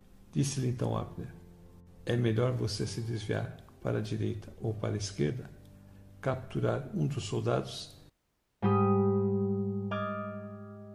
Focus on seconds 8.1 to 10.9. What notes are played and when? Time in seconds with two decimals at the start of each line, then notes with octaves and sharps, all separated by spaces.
8.62 G#2 G3 G4 D#6
9.91 D#5 D6 F6 G#6 A6